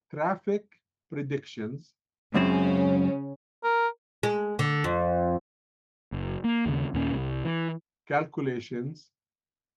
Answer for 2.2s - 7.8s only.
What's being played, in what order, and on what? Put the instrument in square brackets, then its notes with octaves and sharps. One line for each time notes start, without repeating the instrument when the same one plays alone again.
[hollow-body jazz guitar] C#2 F#2 C4 [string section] C#3 C#4
[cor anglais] A#4
[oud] G#3
D3
F2
[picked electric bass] F#1
A#3
D#2 C#3
D#2 A#2 C#4
C2
E3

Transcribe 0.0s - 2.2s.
Traffic predictions,